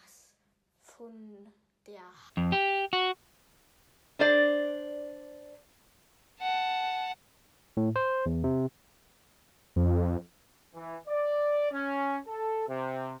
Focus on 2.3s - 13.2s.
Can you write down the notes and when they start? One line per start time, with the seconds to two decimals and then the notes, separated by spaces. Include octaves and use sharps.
2.37 F2
2.52 G4
2.93 F#4
4.19 D4 C5 D5
6.41 F#5 A5
7.77 A2
7.96 C5
8.26 E2
8.44 C3
9.76 F2
10.75 E3
11.08 D5
11.72 C#4
12.27 A4
12.68 C3